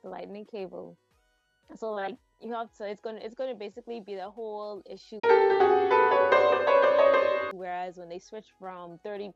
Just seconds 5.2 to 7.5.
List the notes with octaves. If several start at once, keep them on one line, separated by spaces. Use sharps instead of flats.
A#4
G4 A4
G4
F#4 G#4
A4 B4
B4 C#5
C5 D5
C5 D5
B4 C#5
C5 D5
C#5 D#5
C5 D5